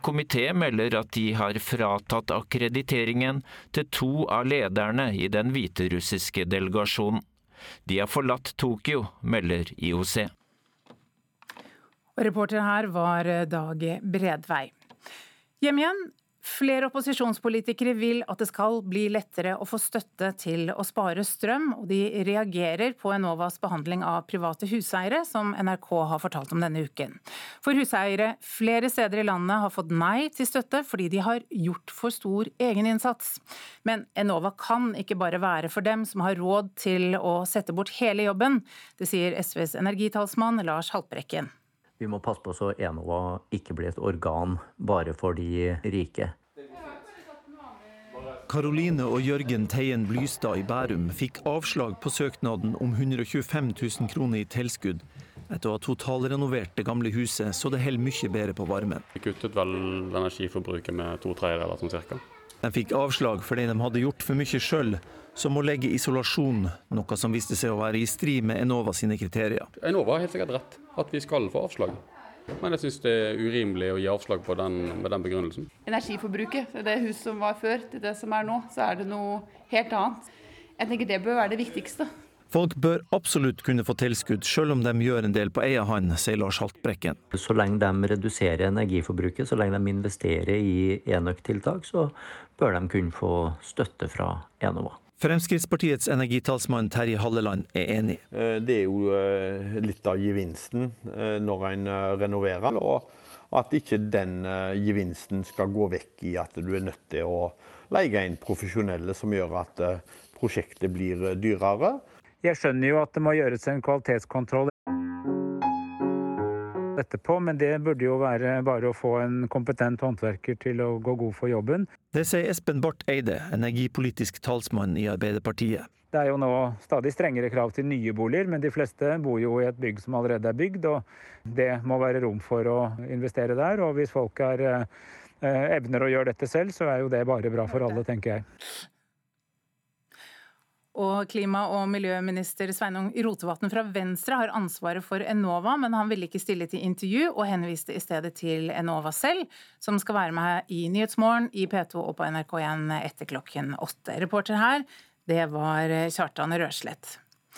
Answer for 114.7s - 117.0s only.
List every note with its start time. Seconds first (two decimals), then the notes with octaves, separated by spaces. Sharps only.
114.87 F2
115.24 C#3 F#3
115.62 F2 G#5
116.00 C#3 F#3
116.37 G#2
116.75 F#3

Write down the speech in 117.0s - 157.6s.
etterpå, men det burde jo være bare å få en kompetent håndverker til å gå god for jobben. Det sier Espen Barth Eide, energipolitisk talsmann i Arbeiderpartiet. Det er jo nå stadig strengere krav til nye boliger, men de fleste bor jo i et bygg som allerede er bygd, og det må være rom for å investere der. Og hvis folk er, eh, evner å gjøre dette selv, så er jo det bare bra for alle, tenker jeg. Og klima- og miljøminister Sveinung Rotevatn fra Venstre har ansvaret for Enova, men han ville ikke stille til intervju, og henviste i stedet til Enova selv, som skal være med i Nyhetsmorgen i P2 og på NRK1 etter klokken åtte. Reporter her, det var Kjartan Røslett.